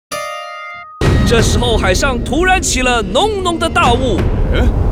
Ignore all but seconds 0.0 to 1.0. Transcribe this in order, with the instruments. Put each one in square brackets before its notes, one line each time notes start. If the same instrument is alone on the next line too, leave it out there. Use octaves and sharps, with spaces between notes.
[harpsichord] D5 [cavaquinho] D#5 [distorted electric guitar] F5 [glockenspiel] D#6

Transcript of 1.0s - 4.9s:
这时候，海上突然起了浓浓的大雾。嗯，